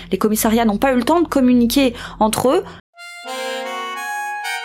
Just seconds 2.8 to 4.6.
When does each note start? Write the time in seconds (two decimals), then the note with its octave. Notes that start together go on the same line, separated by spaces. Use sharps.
2.96 F5
3.26 A#3 C4 A#4
3.65 F#4
3.96 G#5
4.44 A#4 F#5 G5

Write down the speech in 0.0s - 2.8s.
Les commissariats n'ont pas eu le temps de communiquer entre eux,